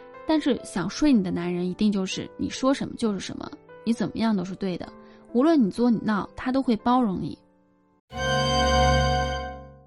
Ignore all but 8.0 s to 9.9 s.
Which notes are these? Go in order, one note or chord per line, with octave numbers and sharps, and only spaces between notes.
C#2 A#3 C5 F#5 G6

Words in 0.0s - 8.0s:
但是想睡你的男人，一定就是你说什么就是什么，你怎么样都是对的，无论你作你闹，他都会包容你。